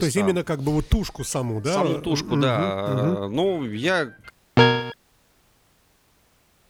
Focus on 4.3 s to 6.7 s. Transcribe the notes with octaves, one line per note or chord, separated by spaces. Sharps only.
B2 A#4 G#6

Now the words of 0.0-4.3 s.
то есть именно как бы вот тушку саму, да? Саму тушку, Мгм, да. мгм. Ну, я